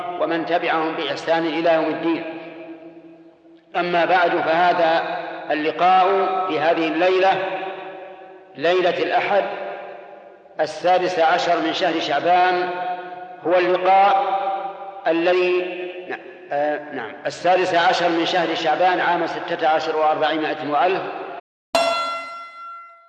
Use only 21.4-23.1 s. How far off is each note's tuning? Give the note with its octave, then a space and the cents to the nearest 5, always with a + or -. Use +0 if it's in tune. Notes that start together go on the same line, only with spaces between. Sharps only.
F5 -40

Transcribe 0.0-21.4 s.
ومن تبعهم بإحسان إلى يوم الدين. أما بعد فهذا اللقاء في هذه الليلة ليلة الأحد السادس عشر من شهر شعبان هو اللقاء الذي آه نعم السادس عشر من شهر شعبان عام ستة عشر وأربعمائة وألف